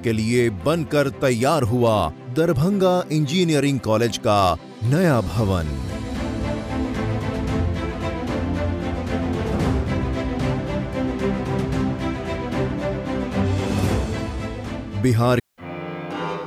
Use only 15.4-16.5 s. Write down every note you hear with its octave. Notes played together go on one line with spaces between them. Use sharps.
F2 D3 D#3
E2 G2